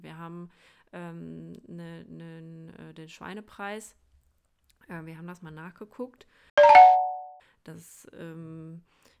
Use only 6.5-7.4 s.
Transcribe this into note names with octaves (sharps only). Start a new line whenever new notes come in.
D5
A#5
A5
F#5